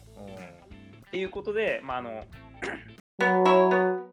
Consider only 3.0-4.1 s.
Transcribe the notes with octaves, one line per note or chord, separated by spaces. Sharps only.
F#3 B3
E4 C#5
B3